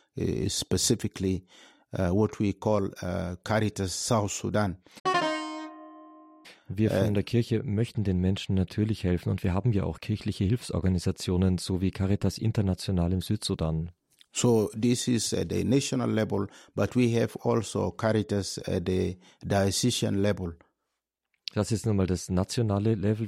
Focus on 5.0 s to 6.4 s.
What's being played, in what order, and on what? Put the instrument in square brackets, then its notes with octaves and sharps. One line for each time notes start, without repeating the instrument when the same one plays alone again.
[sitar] F#4
F4
D#4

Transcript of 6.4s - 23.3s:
Wir von der Kirche möchten den Menschen natürlich helfen und wir haben ja auch kirchliche Hilfsorganisationen, so wie Caritas International im Südsudan. So this is at the national level, but we have also Caritas at the diocesan level. Das ist nun mal das nationale Level.